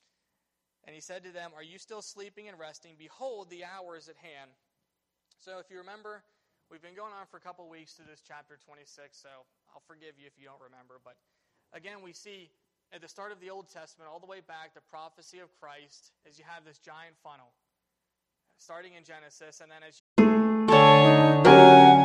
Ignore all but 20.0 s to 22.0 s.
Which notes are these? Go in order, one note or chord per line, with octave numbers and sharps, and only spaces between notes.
A3 G#4
D3 A4 C#5 G#5 A5
D#4
F#3 C#4 G4 A#4 F#5 G#5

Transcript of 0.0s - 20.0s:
And he said to them, Are you still sleeping and resting? Behold, the hour is at hand. So if you remember, we've been going on for a couple weeks through this chapter 26, so I'll forgive you if you don't remember. But again, we see at the start of the Old Testament, all the way back, the prophecy of Christ, as you have this giant funnel, starting in Genesis, and then as